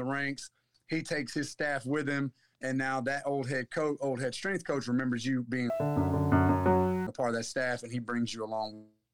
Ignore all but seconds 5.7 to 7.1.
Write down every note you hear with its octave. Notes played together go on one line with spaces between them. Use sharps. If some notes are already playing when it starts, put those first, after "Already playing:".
Already playing: E5
D3
F#2
D3
F#2
F#2
F#3